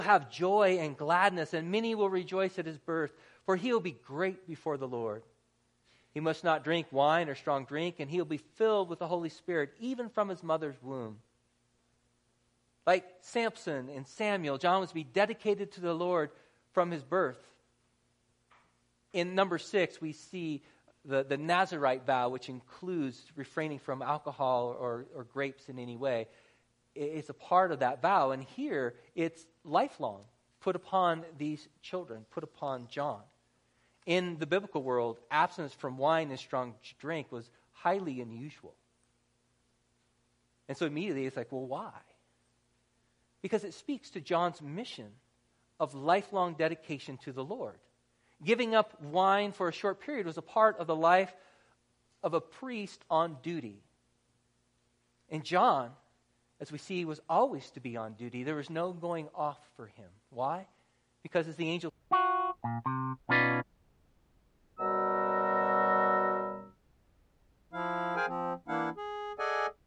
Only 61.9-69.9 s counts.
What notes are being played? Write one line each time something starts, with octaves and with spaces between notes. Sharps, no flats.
F4 F#4
A#2
C3
B2 C#4 D#4 F4 B4 D5
F#2 B2 G3 F#4 A#5 E6
F3 E4 F5
G#4 A#4 C5 F5 G5 G#5
F3 C4
E3 A#3 D4 E4 F5 F#5
G#4
G#4 A4 D5 D#5 F#5 G#5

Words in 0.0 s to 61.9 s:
have joy and gladness, and many will rejoice at his birth, for he will be great before the Lord. He must not drink wine or strong drink, and he'll be filled with the Holy Spirit, even from his mother's womb. Like Samson and Samuel, John was to be dedicated to the Lord from his birth. In number six, we see the, the Nazarite vow, which includes refraining from alcohol or, or grapes in any way, is a part of that vow. And here, it's lifelong, put upon these children, put upon John. In the biblical world, abstinence from wine and strong drink was highly unusual. And so immediately it's like, well, why? Because it speaks to John's mission of lifelong dedication to the Lord. Giving up wine for a short period was a part of the life of a priest on duty. And John, as we see, was always to be on duty. There was no going off for him. Why? Because as the angel